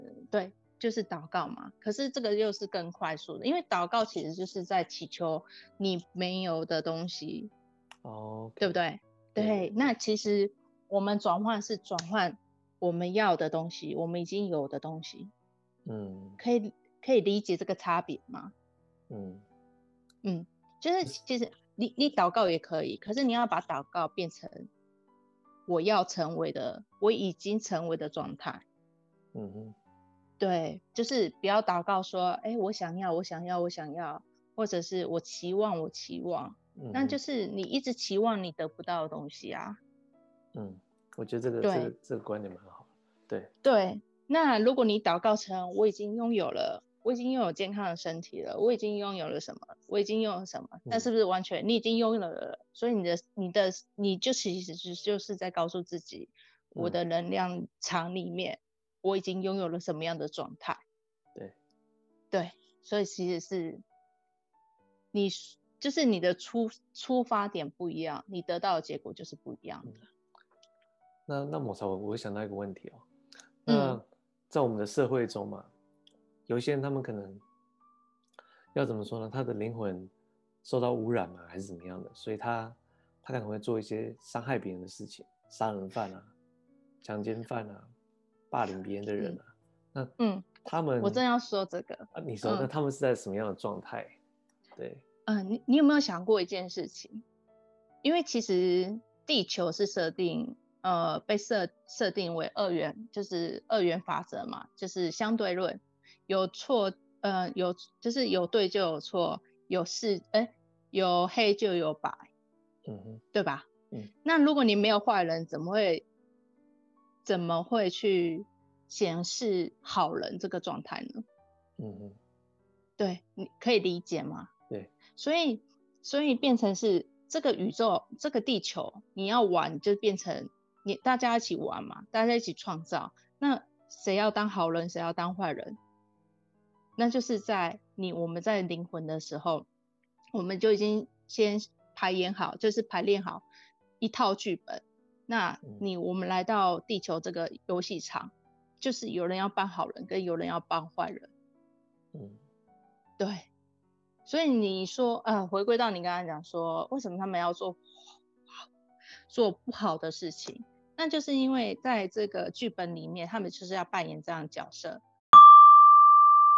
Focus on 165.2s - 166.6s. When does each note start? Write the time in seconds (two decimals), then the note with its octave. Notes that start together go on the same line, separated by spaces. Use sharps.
165.33 D6